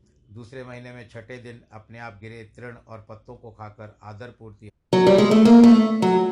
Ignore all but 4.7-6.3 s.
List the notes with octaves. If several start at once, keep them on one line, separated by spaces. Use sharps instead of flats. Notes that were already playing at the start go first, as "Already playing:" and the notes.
F#3
G3
G#3
A3
A#3
A3
F#3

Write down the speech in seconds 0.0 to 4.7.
दूसरे महीने में छठे दिन अपने आप गिरे, तृण और पत्तों को खाकर आदर पूर्ति